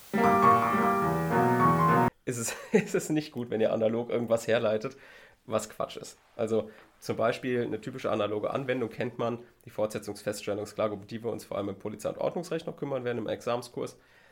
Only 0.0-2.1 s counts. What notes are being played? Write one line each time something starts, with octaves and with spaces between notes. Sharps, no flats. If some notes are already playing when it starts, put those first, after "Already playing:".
G3 A#3
D6
A#2 C#6
D6
G3 A#3
D6
E2
B2 F#3 A#3
E2 C#6
C6
B2 F#3 A#3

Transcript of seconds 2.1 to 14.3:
ist, es, ist es nicht gut, wenn ihr analog irgendwas herleitet, was Quatsch ist. Also zum Beispiel eine typische analoge Anwendung kennt man, die Fortsetzungsfeststellungsklage, um die wir uns vor allem im Polizei- und Ordnungsrecht noch kümmern werden, im Examskurs.